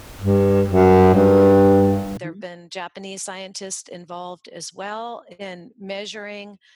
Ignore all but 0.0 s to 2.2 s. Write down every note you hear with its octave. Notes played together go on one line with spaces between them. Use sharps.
G2
F#2
G2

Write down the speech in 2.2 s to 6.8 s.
there have been Japanese scientists involved as well in measuring